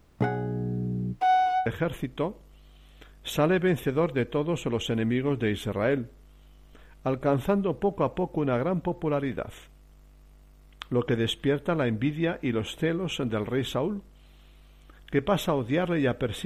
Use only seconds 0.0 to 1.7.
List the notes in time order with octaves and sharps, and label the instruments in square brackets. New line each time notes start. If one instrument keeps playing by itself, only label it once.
[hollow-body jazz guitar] B1 G#4 F#5
[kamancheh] F#5